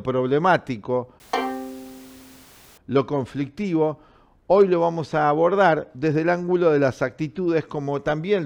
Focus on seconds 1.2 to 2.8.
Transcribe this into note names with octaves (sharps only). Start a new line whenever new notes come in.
C4 G4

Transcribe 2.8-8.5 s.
lo conflictivo, hoy lo vamos a abordar desde el ángulo de las actitudes, como también